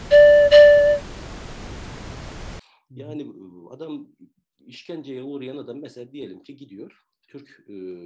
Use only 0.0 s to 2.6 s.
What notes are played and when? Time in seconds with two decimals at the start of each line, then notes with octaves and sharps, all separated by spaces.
0.11 D5
0.51 D5